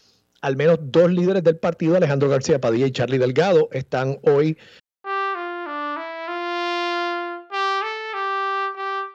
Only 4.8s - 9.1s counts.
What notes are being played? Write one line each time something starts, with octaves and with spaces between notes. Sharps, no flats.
G4
F4
D4
E4
F4
G4
A4
G4
G4